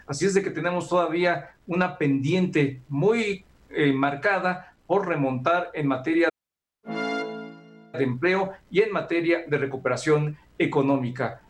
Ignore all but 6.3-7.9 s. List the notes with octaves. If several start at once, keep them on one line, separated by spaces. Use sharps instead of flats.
E3 A3 C#4 F5